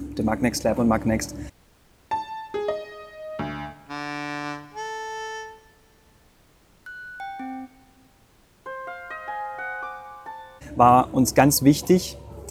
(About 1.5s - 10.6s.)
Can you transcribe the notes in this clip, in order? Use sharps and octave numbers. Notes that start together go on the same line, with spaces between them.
A5
G#4
D#5
D2
D3
A4
F#6
G5
C4
C5
F5
D#5
G#5
F#5
D6
A5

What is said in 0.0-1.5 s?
dem Magnext Lab und Magnext,